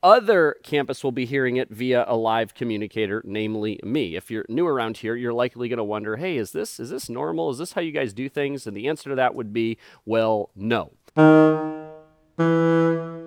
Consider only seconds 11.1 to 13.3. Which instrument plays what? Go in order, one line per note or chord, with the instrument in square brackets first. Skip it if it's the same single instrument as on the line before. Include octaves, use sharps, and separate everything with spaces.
[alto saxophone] D#3
E3